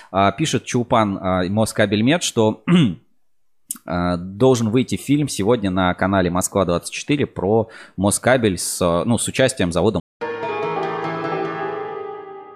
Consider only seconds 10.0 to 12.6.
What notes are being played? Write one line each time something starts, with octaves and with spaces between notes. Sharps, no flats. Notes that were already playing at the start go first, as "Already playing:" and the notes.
A2 A#4
A3
G#4
E3
G4
A2
E3 G#4
E3
G4
A2
G#4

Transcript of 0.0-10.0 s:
А, пишет Чулпан а, Москабельмет, что а, должен выйти фильм сегодня на канале Москва-24 про Москабель с, ну, с участием завода